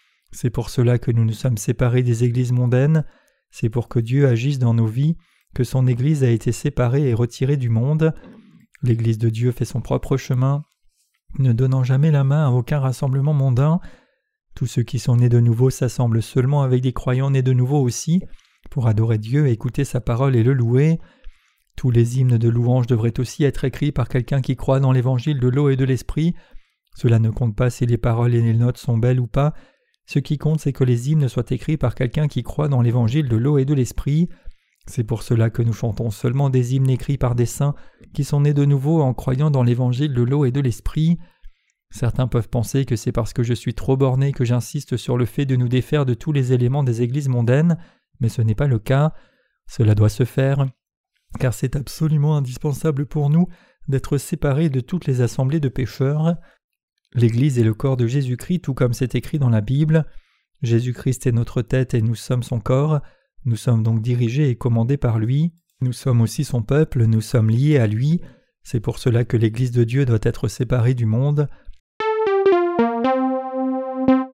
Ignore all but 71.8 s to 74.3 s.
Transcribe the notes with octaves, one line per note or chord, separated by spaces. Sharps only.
A4
G4
G4
F4
A#3
C4
C4